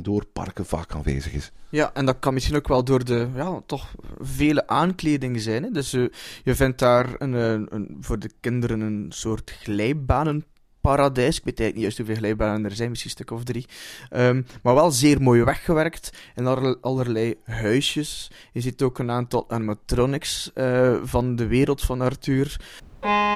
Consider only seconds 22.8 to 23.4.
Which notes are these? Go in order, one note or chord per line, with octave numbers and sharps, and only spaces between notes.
G#3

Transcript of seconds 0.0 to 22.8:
Doorparken vaak aanwezig is. Ja, en dat kan misschien ook wel door de ja, toch vele aankledingen zijn. Hè? Dus uh, je vindt daar een, een, een, voor de kinderen een soort glijbanen paradijs. Ik weet eigenlijk niet juist hoeveel glijbanen er zijn, misschien een stuk of drie. Um, maar wel zeer mooi weggewerkt. En allerlei huisjes. Je ziet ook een aantal animatronics uh, van de wereld van Arthur.